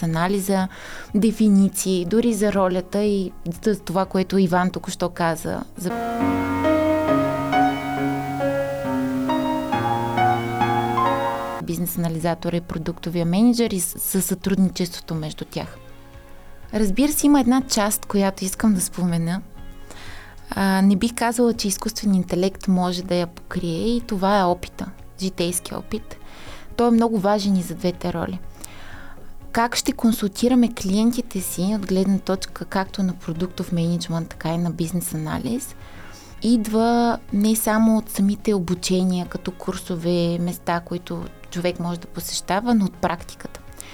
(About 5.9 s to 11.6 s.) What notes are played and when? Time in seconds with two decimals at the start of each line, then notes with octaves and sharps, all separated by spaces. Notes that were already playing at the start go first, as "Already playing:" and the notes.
Already playing: F2 A#3
6.20 F#2
6.64 D#4
7.08 C#3 D#5
7.52 C#3 F#5
7.97 C#3
8.40 C#4
8.85 C3
9.28 D#4 A#5
9.72 A#2 G#5
10.17 A#2 F#5
10.60 A#2 G#5
10.97 C6
11.05 C#4 A#5